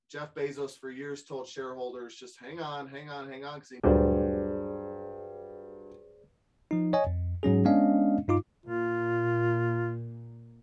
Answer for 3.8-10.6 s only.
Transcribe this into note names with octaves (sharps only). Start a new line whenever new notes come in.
D2 G2 A#2 F#3 G#4 C5 D5
F3 D#4
C#5 D#5 G#5
F2
G#2 F#3 C#4 G#4
G#3 B3 C#4 D4 D#5 F5
G2 D#4 F4 D6
A#2 F4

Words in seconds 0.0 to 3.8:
Jeff Bezos for years told shareholders just hang on, hang on, hang on, because he